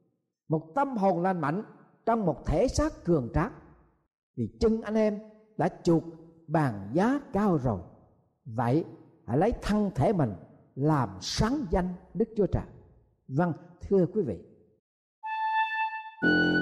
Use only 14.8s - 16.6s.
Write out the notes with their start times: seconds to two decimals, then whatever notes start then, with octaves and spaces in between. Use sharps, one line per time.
15.24 A5
16.22 F1 F#6